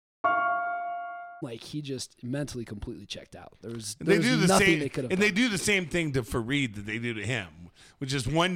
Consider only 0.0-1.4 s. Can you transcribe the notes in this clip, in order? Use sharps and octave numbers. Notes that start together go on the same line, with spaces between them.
F5 C#6 F6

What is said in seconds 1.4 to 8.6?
Like he just mentally completely checked out. There was, there they was do the nothing same, they could have and done. they do the same thing to Faried that they do to him, which is one